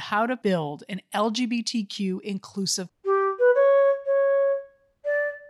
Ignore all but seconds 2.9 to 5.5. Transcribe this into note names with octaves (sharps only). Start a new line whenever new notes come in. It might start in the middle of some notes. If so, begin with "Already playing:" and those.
G4
B4
C#5
C#5
D5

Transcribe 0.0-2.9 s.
how to build an LGBTQ inclusive